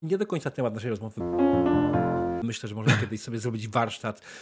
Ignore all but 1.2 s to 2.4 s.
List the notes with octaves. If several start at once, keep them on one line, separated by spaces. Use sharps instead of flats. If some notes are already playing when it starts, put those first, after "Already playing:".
Already playing: F2
F3
C#4
F2
D4
F1
F2 F4
F3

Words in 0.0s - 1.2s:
nie do końca temat naszej rozmowy.